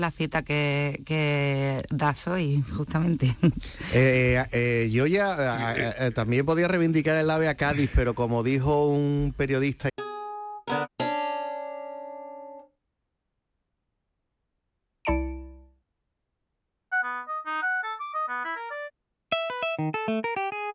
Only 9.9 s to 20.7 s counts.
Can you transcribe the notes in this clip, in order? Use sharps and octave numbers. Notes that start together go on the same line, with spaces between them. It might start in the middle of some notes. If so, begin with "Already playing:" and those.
G#4
D3 B3 A#4
C#4 D4
C2 E4 D5 A5 C#7 D7
F#5
B3
D#5
D#4
F#5
A4
D6
D#5
B3
E4
A#4
D5
E5
B4
E5
D#3
A4
A3
A#4
G4
G#4